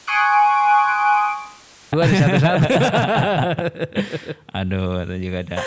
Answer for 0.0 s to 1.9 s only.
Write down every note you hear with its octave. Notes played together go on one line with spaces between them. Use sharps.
G#5 C6 C#6 D#6 F#6 D7